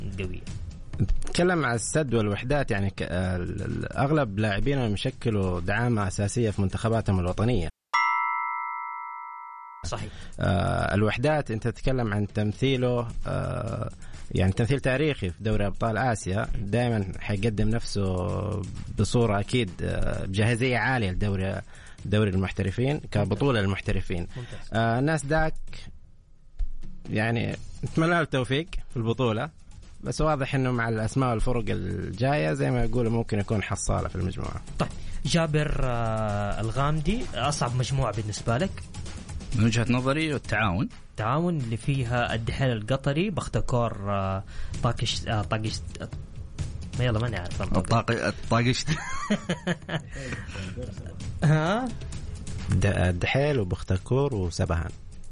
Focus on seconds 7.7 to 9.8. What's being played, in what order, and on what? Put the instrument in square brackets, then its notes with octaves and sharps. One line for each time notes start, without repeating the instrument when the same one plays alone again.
[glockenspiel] A#5 B5 D6 E6 B6 C7